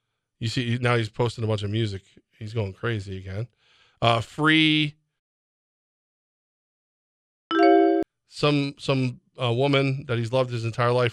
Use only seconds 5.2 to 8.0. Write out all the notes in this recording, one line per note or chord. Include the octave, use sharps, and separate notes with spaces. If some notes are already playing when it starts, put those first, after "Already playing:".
E4 G4 C#5 F5